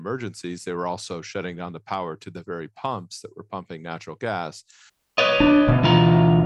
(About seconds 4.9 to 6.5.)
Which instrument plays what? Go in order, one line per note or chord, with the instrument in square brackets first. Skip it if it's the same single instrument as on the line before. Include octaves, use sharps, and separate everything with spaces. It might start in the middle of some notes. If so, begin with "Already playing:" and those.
[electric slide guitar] B4 C#5 D#5
[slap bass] D4
D2 B2
[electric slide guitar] E3 F4 A#5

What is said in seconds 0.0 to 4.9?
emergencies, they were also shutting down the power to the very pumps that were pumping natural gas